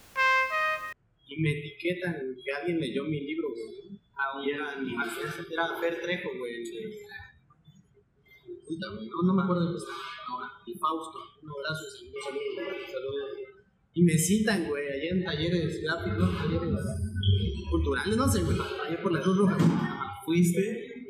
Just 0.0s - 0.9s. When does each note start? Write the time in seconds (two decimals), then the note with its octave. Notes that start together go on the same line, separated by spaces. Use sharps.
0.17 C5
0.52 D#5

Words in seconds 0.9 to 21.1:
Y me etiquetan que alguien leyó mi libro, güey. Ah, Y era, mi- era Fer Trejo, güey. Puta, No, no me acuerdo de qué está ahora. Y Fausto. Un abrazo y saludos, saludos, saludos. Y me citan, güey, allá en talleres gráficos, talleres culturales, no sé, güey. Allá por la Cruz Roja. Fuiste.